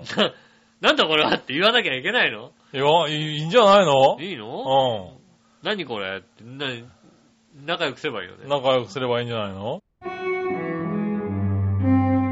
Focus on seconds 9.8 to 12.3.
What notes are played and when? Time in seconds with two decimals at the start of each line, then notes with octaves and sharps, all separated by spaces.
10.04 F#4
10.54 E3
10.88 G#3
11.24 G2
11.81 C4